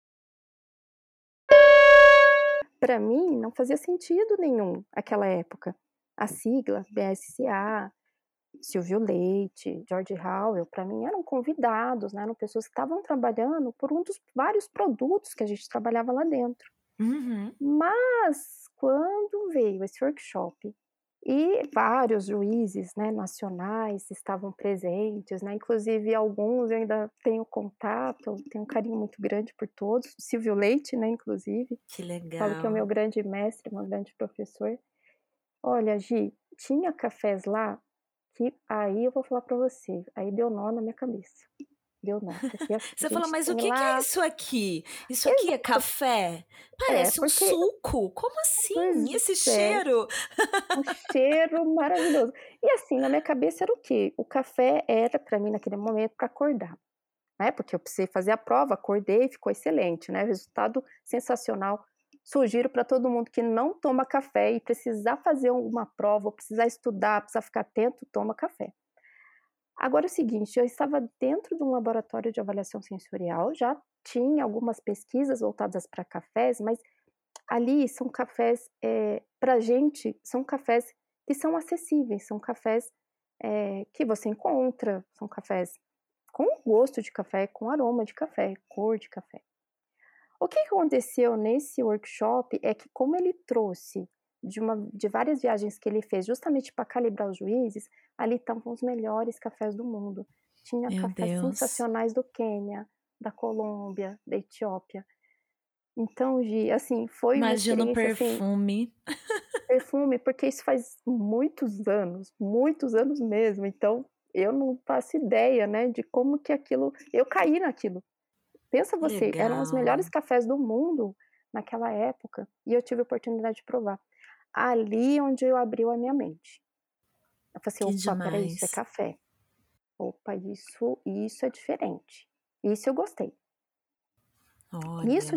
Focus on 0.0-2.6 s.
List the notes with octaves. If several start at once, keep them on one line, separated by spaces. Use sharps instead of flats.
C#5 D5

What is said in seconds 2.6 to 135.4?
pra mim não fazia sentido nenhum aquela época. A sigla BSCA, Silvio Leite, George Howell, pra mim eram convidados, né, eram pessoas que estavam trabalhando por um dos vários produtos que a gente trabalhava lá dentro. Uhum. Mas quando veio esse workshop e vários juízes, né, nacionais estavam presentes, né, inclusive alguns eu ainda tenho contato, tenho um carinho muito grande por todos, Silvio Leite, né, inclusive, Que falo que é o meu legal. grande mestre, meu grande professor. Olha, Gi, tinha cafés lá que aí eu vou falar pra você, aí deu nó na minha cabeça, deu a Você falou: gente "Mas o que que é isso aqui? Isso aqui é Exato. café? É, Parece um porque suco, como assim? Esse é. cheiro?" Um cheiro maravilhoso. E assim, na minha cabeça era o quê? O café era pra mim naquele momento pra acordar, né, porque eu precisei fazer a prova, acordei, ficou excelente, né, resultado sensacional. Sugiro pra todo mundo que não toma café e precisar fazer uma prova ou precisar estudar, precisar ficar atento, toma café. Agora é o seguinte, eu estava dentro de um laboratório de avaliação sensorial, já tinha algumas pesquisas voltadas pra cafés, mas ali são cafés, eh, pra gente, são cafés que são acessíveis, são cafés, eh, que você encontra, são cafés com gosto de café, com aroma de café, cor de café. O que aconteceu nesse workshop é que como ele trouxe de uma de várias viagens que ele fez justamente pra calibrar os juízes, ali estavam os melhores cafés do mundo. Tinha Meu cafés Deus. sensacionais do Quênia, da Colômbia, da Etiópia. Então, Gi, assim, foi uma Imagino o experiência, assim perfume. perfume, porque isso faz muitos anos, muitos anos mesmo, então eu não faço ideia, né, de como que aquilo eu caí naquilo. Pensa você, eram os melhores legal. cafés do mundo naquela época e eu tive a oportunidade de provar. Ali onde eu abriu a minha mente. Eu falei assim: Que "Opa, espera aí, isso é café. Opa, isso isso é diferente. Isso eu gostei". Isso Olha.